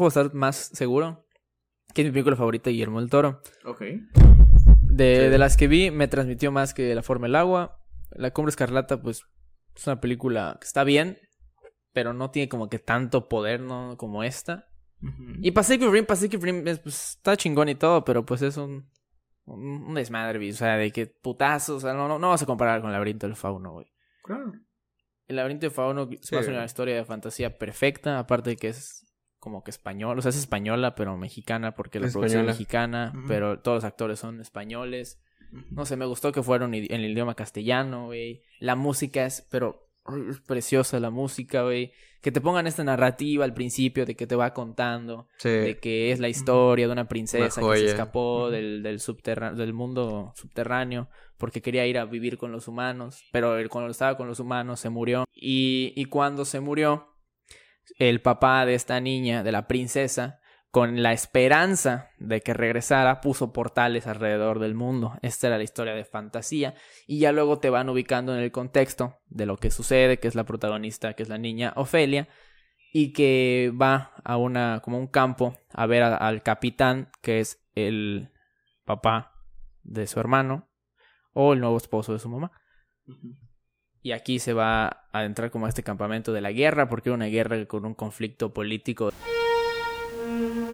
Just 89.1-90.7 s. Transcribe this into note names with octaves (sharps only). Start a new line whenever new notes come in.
A#4
A#3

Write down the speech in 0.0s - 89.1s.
puedo estar más seguro que es mi película favorita Guillermo del Toro. ok, De, Sí. de las que vi, me transmitió más que La Forma del Agua. La Cumbre Escarlata, pues, es una película que está bien, pero no tiene como que tanto poder, ¿no? Como esta. Y Pacific Rim, Pacific Rim, es, pues, está chingón y todo, pero pues es un, un, un desmadre. O sea, de que putazos, o sea, no, no, no vas a comparar con el laberinto del fauno, güey. claro, El laberinto del fauno se Sí. una historia de fantasía perfecta, aparte de que es como que español, o sea, es española, pero mexicana, porque la Es producción es mexicana, pero todos los actores son españoles. No sé, me gustó que fueron en el idioma castellano, güey. La música es, pero es preciosa la música, güey. Que te pongan esta narrativa al principio de que te va contando, Sí. de que es la historia de una princesa que se escapó del, del mundo subterráneo porque quería ir a vivir con los humanos, pero él cuando estaba con los humanos se murió. Y, y cuando se murió, el papá de esta niña, de la princesa, con la esperanza de que regresara, puso portales alrededor del mundo. Esta era la historia de fantasía. Y ya luego te van ubicando en el contexto de lo que sucede, que es la protagonista, que es la niña Ofelia, y que va a una, como un campo, a ver al capitán, que es el papá de su hermano, o el nuevo esposo de su mamá. Y aquí se va a entrar como a este campamento de la guerra, porque era una guerra con un conflicto político